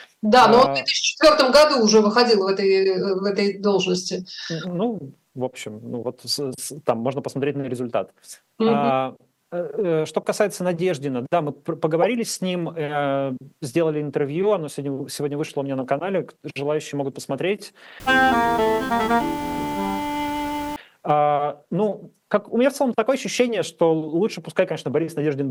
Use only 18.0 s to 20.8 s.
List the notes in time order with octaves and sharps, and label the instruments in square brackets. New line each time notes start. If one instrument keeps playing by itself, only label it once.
[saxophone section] E2 C4
E2
A#3
E2
A3
E2
G3 C4
A#3
E2 A3
A#3
E2 D4
E2
D2
G3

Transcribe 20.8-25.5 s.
А, ну, как, у меня в целом такое ощущение, что лучше пускай, конечно, Борис Надеждин